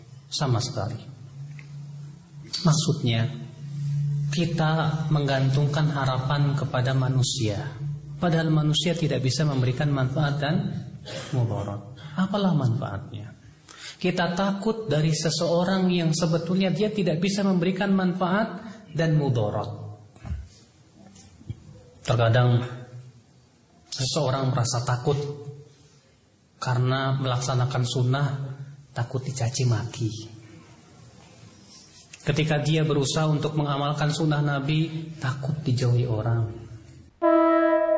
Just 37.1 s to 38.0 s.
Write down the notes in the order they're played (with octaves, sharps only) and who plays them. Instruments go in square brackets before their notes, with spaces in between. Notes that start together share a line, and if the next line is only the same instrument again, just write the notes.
[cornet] E4 [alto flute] D#5